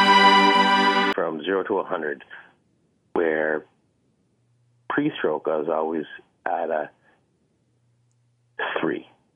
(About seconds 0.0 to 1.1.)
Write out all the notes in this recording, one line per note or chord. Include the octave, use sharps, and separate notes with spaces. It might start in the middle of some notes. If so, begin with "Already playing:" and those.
Already playing: G3 B3 D4 G5 B5
G3 B3 D4 G5 B5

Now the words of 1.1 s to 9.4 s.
from zero to a hundred, where pre-stroke I was always at a three